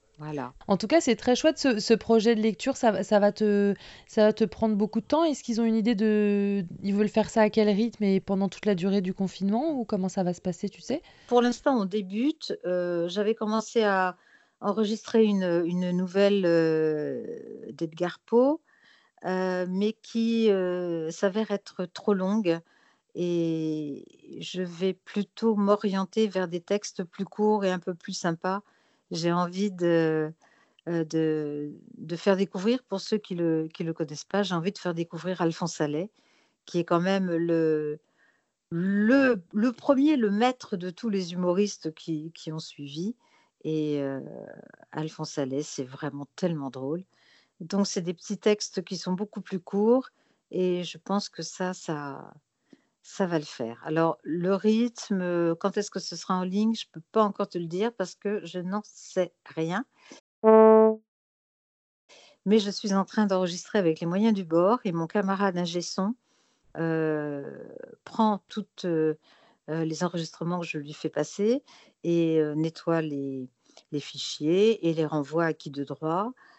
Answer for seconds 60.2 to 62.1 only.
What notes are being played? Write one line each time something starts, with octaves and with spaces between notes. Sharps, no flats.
A3